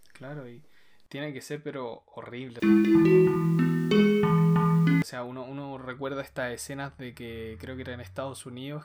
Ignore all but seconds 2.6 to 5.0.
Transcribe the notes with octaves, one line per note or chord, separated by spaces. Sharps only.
G#3 E4
E4
E3
F#4
E3
B3
G#3 G#4
E3
E3
C#4